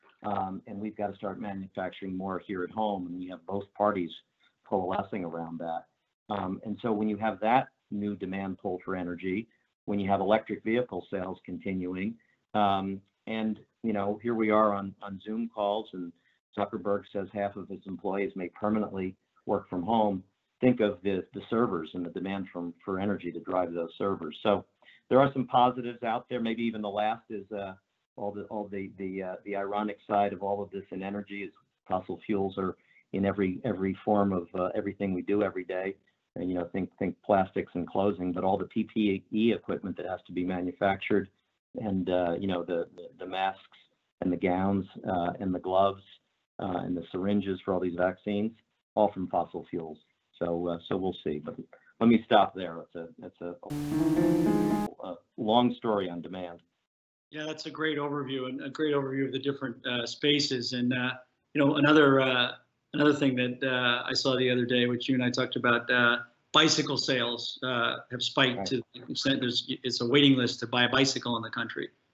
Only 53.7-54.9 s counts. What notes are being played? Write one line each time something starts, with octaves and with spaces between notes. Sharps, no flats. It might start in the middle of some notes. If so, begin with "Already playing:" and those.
Already playing: D3
D#3
E3
F3
E3
G#3
G#3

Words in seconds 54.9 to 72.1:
a long story on demand. Yeah, that's a great overview and a great overview of the different uh, spaces. And uh, you know, another uh, another thing that uh, I saw the other day, which you and I talked about, uh, bicycle sales uh, have spiked right. to the extent there's it's a waiting list to buy a bicycle in the country,